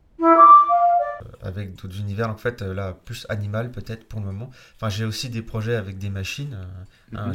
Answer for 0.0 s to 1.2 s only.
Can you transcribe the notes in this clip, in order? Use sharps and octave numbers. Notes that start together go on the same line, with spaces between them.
E4
D6
F5
D5